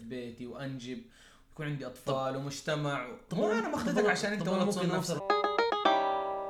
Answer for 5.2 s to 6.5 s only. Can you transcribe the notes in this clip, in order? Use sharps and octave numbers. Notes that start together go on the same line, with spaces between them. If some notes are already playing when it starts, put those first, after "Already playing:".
Already playing: G3
G#4
G#4
A#4
G#4
D#3 G3 C#4 E4 G4